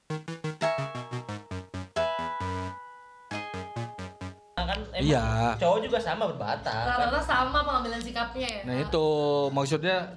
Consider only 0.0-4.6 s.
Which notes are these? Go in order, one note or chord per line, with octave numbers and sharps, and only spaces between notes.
D#3
E3
D#3
D#3 A#4 E5 G#5 C#6
C#3
B2
B2
G#2
F#2
F#2
E2 B4 E5 G#5
E2
F#2
G#2 G#4 D#5 G#5
F#2
A#2
F#2
F#2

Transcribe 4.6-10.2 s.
kan emang Iya. cowok juga sama berbatal. Rata-rata sama pengambilan sikapnya ya. Nah itu maksudnya